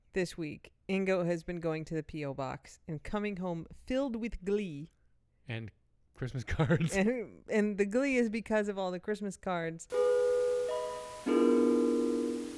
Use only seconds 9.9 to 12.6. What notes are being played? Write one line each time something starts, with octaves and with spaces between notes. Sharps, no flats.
G#4 B4
D#5 B5
B3 D4 E4 F4 G#4 A#4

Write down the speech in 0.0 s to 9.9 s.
this week, Ingo has been going to the PO box and coming home filled with glee, And Christmas cards. and and the glee is because of all the Christmas cards.